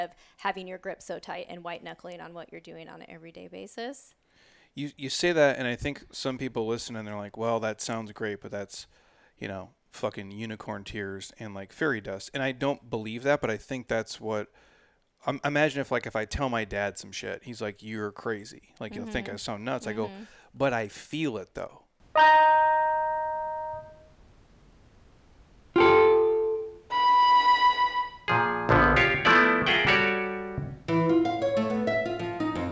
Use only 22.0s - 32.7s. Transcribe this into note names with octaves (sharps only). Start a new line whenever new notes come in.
D#5 A#5 G6
F4 G4 A4
B5
A#2 F3 G#4
A#1 D3 F3 B3
F4 G4 C#5 F5
F3 A3 B3 E4 D5
F4 G#4 A#4 E5 F#5 G5
G3 F#4 G4 A4 C#5 D5
E3
F4
F5
C#5
A3
B3
E5
F4
F3
D#4
F2